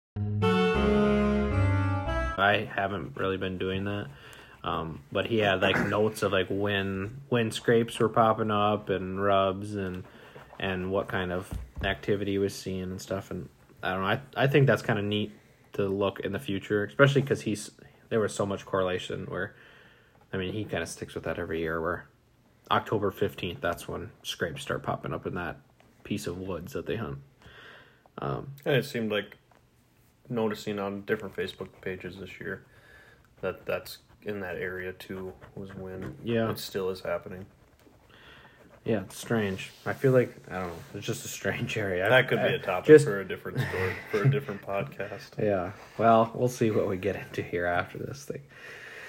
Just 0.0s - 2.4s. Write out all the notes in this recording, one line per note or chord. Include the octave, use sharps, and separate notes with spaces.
G#2
F#3 F#4 A4
C#2 F3 G#3
G2 C#4 D4
B1 E4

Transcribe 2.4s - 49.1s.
I haven't really been doing that. Um, but he had like notes of like when when scrapes were popping up and rubs and and what kind of activity he was seeing and stuff. And I don't know. I I think that's kind of neat to look in the future, especially because he's there was so much correlation where, I mean, he kind of sticks with that every year. Where October fifteenth, that's when scrapes start popping up in that piece of woods that they hunt. Um, And it seemed like noticing on different Facebook pages this year that that's in that area too was when Yeah. it still is happening. yeah, it's strange. I feel like I don't know. It's just a strange area. That could I- be a topic just- for a different story for a different podcast. Yeah. Well, we'll see what we get into here after this thing.